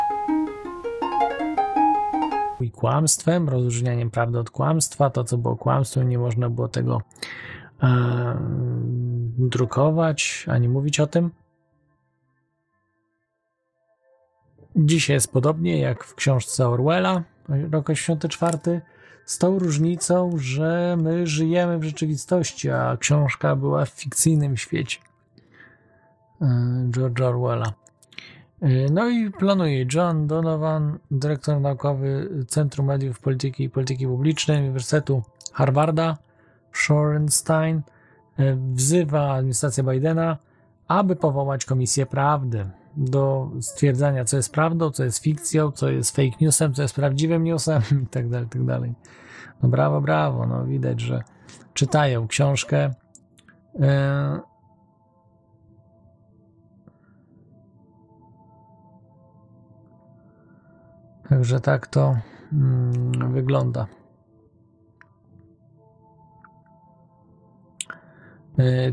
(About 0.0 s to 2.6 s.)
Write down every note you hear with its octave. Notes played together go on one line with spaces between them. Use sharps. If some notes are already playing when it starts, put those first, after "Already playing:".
Already playing: G#5
G#4
D#4
G#4
F4
A#4
F4 A#5
G#5
A#4 F5
C#5
D#4 F5
G#4 G5
D#4 G#5
G#4
D#4 G5
A#5
G#4 G#5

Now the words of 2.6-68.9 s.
i kłamstwem, rozróżnianiem prawdy od kłamstwa. To, co było kłamstwem, nie można było tego drukować ani mówić o tym. Dzisiaj jest podobnie jak w książce Orwella, rok 84 z tą różnicą, że my żyjemy w rzeczywistości, a książka była w fikcyjnym świecie e, George'a Orwella. E, no i planuje John Donovan, dyrektor naukowy Centrum Mediów Polityki i Polityki Publicznej Uniwersytetu Harvarda, Shorenstein, e, wzywa administrację Bidena, aby powołać Komisję Prawdy do stwierdzania, co jest prawdą, co jest fikcją, co jest fake newsem, co jest prawdziwym newsem itd., tak. Tak no brawo, brawo, no widać, że czytają książkę. E, także tak to mm, wygląda. E,